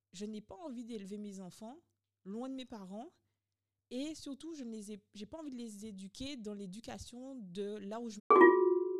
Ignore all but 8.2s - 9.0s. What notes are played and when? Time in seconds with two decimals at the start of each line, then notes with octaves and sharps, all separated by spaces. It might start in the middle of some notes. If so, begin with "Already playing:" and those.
8.30 G#4
8.36 F#4
8.41 F4